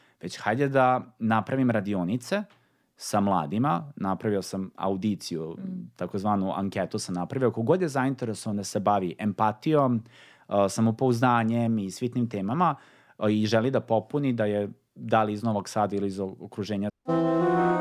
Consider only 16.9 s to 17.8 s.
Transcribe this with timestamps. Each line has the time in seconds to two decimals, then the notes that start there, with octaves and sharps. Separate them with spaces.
17.08 E3 C4
17.24 C4
17.39 F3 F#4
17.56 D#4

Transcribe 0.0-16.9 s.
već hajde da napravim radionice sa mladima, napravio sam audiciju, mm. takozvanu anketu sam napravio, kogod je zainteresovan da se bavi empatijom, uh, samopouzdanjem i svitnim temama uh, i želi da popuni da je da li iz Novog Sada ili iz okruženja,